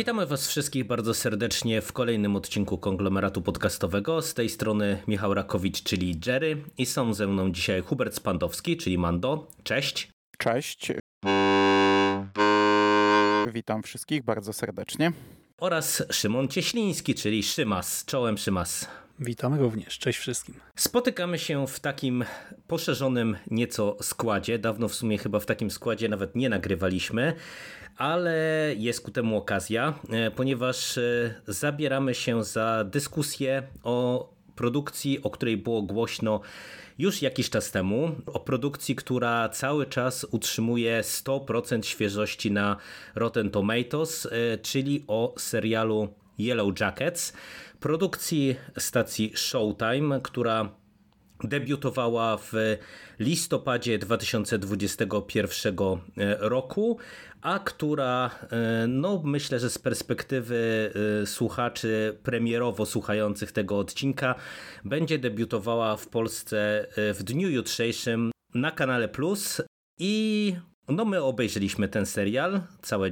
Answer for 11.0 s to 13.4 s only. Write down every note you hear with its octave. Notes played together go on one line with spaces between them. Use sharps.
G2
G#2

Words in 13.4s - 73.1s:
witam wszystkich bardzo serdecznie. Oraz Szymon Cieśliński, czyli Szymas. Czołem Szymas. Witamy również. Cześć wszystkim. Spotykamy się w takim poszerzonym nieco składzie. Dawno w sumie chyba w takim składzie nawet nie nagrywaliśmy, ale jest ku temu okazja, e, ponieważ e, zabieramy się za dyskusję o produkcji, o której było głośno już jakiś czas temu, o produkcji, która cały czas utrzymuje 100% świeżości na Rotten Tomatoes, e, czyli o serialu Yellow Jackets, produkcji stacji Showtime, która debiutowała w listopadzie 2021 e, roku, a która, e, no myślę, że z perspektywy e, słuchaczy premierowo słuchających tego odcinka, będzie debiutowała w Polsce w dniu jutrzejszym na kanale Plus i no my obejrzeliśmy ten serial, całe